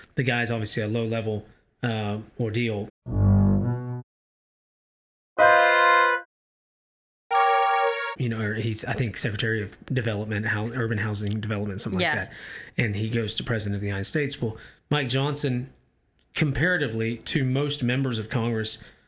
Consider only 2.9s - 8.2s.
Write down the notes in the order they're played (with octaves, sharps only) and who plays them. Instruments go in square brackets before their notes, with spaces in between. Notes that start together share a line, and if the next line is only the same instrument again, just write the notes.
[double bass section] G1
B2
[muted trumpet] F4 [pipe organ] B4 [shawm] C5 [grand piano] D#5 F5 G6
[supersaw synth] A#4 C#5 [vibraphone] G5 D6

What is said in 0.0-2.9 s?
the guy's obviously a low level uh, ordeal.